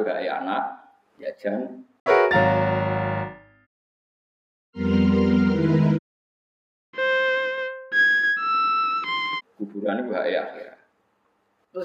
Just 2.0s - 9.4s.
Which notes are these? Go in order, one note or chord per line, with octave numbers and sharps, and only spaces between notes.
F#4 G#4 A#4 B4 C#5 E5
G#1 F#3 F5 A#5 A6
F2 G3 B3 A#4 C6 F6
D#3 G#3 E4 A#4 B4
C5
G#6
E6
C6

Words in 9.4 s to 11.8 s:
kuburan itu kayak akhir. Terus